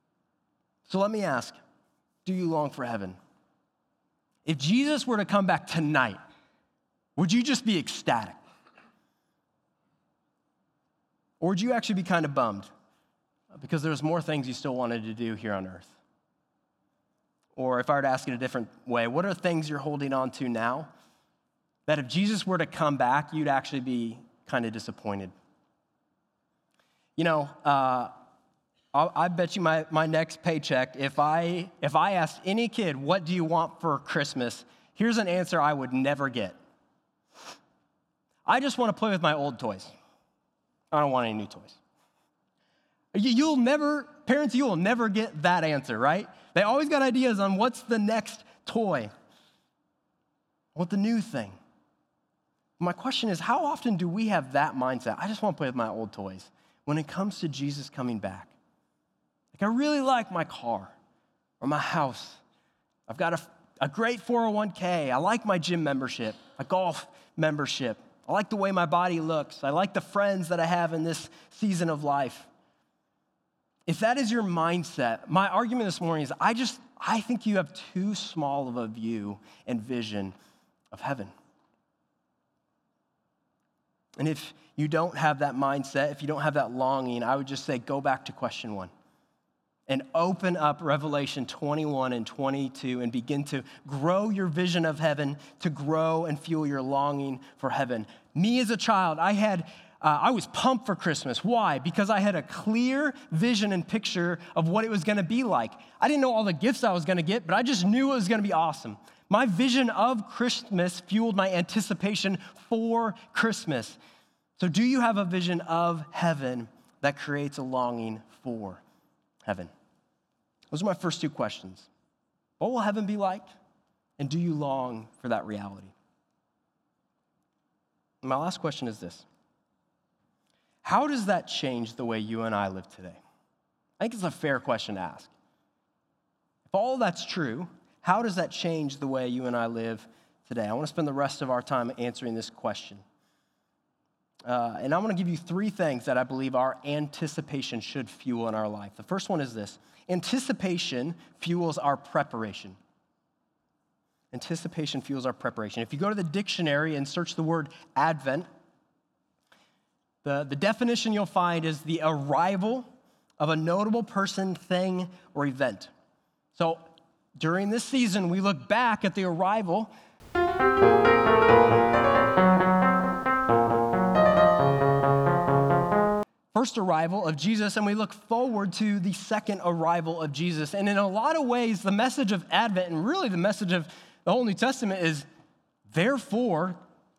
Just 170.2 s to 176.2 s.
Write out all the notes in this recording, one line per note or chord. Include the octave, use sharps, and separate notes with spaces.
F4
F#4
C4 G4
G4
A#2 G#4
C4 A#4
A3 A#4
A4
A#4
A#2 B4
A#2
C4 D5
C#5
C4 D5
F#3
F#3
C4
C4
C4
A#2
A#2
F#3
F3 D#5
D5
F3 D#5
C#3
C#3
C#3
F3
C#3
F3
G#3